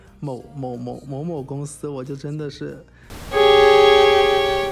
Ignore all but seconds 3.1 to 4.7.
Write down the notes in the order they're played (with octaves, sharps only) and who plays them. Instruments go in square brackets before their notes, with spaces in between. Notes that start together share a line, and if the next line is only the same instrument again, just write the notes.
[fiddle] G4 C#5 [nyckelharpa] G#4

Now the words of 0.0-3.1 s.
某某某某某公司，我就真的是